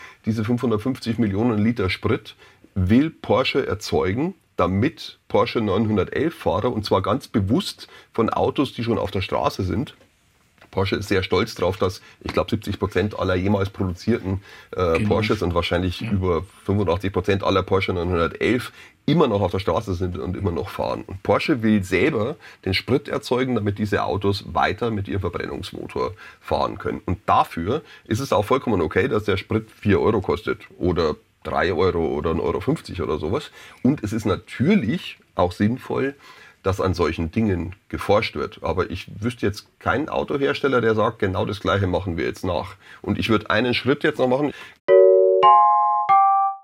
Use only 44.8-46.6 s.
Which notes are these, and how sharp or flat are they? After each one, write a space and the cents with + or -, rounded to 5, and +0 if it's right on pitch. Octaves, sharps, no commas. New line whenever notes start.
F#4 +30 A#4 -35 C#5 +25
F5 +0 G#5 +10 C6 +10
G5 +0 D6 +0